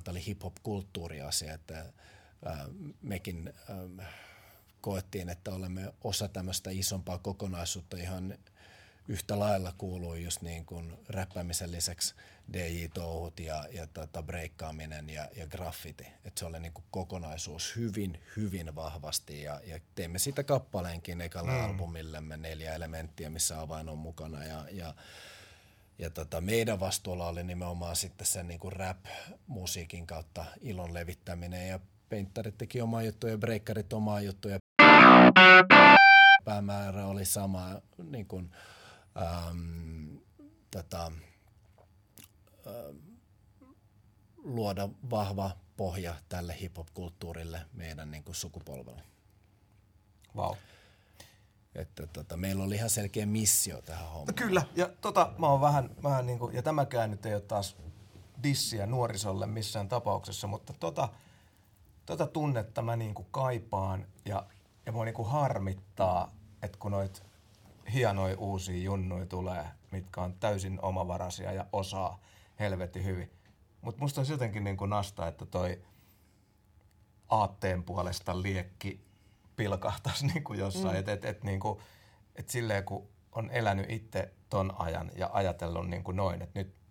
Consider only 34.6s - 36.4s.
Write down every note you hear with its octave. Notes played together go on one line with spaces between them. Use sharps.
D#2 D4
B1
F#3
C2 D4
G5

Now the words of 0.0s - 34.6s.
tämä oli hip-hop-kulttuuriasia, että äh, mekin äh, koettiin, että olemme osa tämmöistä isompaa kokonaisuutta ihan yhtä lailla kuuluu just niin kuin räppäämisen lisäksi DJ-touhut ja, ja tota breikkaaminen ja, ja graffiti. Että se oli niin kuin kokonaisuus hyvin, hyvin vahvasti ja, ja teimme siitä kappaleenkin ekalla mm. albumillemme neljä elementtiä, missä avain on mukana ja, ja ja tota, meidän vastuulla oli nimenomaan sitten sen niin kuin rap-musiikin kautta ilon levittäminen ja Painterit teki omaa juttuja ja breakkarit omaa juttuja.